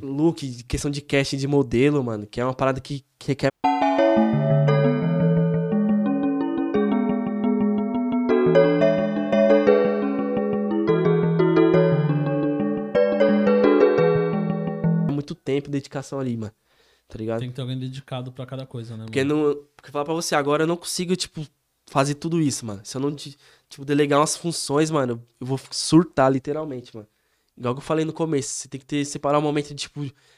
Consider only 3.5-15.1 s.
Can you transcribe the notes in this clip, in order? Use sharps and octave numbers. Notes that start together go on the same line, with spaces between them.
C#4 F#5 A5
C#4 E5 G#5
E4 C#5 E5
A3
D3
D3
G#3 A4 C#5
B3
E3
E3
E3
E3
G#3
G#3
C#4
C#4
E4
C#4
G#3 G#4
B3
G#3
G#3
B3
G#3
B3
B3
B3
D4 F#4 A4
E3
A4 C#5
D4
G#3 C#5 E5
G#3
D4
G#3 C#5 E5
D4 A4 C#5
G#3 G#4 B4
G#3
C#4
G#3
G#3
G#3
E4
E3 F#4 A4
E3 G#4
E3
E4 F#4
E4 F#4 A4
E3 A4 C#5
D3
D4
D4
D4
G#3
G#3
G#3 B4 D5
D4
A4 C#5
G#3
G#3 G#4 B4
D4 F#4 A4
D4 G#4 B4
E3 G#4 B4
E3
G#3
G#3
G#3
E3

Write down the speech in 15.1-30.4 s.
muito tempo e dedicação ali, mano. Tá ligado? Tem que ter alguém dedicado pra cada coisa, né? Porque, mano? não, porque falar pra você, agora eu não consigo, tipo, fazer tudo isso, mano. Se eu não, tipo, delegar umas funções, mano, eu vou surtar, literalmente, mano. Igual que eu falei no começo, você tem que ter, separar um momento de, tipo,